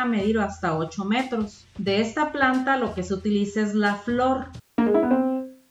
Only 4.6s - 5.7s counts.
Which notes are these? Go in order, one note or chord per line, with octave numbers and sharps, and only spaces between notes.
A#3
G#3
E4
B3
C4